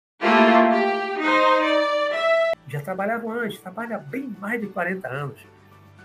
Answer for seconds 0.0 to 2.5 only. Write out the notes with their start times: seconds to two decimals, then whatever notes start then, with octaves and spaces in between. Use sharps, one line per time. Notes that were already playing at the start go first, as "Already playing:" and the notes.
0.22 A3 A#3 E4 F4 G4
0.71 G4
1.19 D#4 C5
1.62 D5
2.13 E5